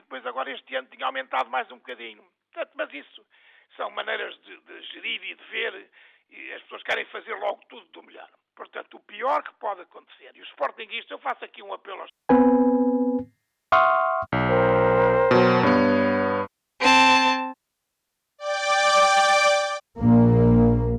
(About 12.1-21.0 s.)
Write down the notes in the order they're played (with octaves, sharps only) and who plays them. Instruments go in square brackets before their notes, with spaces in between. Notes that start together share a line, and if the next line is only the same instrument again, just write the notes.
[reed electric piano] B3 C4 B4 G#5
E5 F#5 C6 C#6 D#6 F6
[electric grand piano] B1
[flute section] A#4 C5 G5
[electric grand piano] B2 F#3
[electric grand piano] G2 B3 [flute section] C#5
[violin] C4 A5
[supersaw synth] D5 G5 D6
[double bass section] A#1 A#3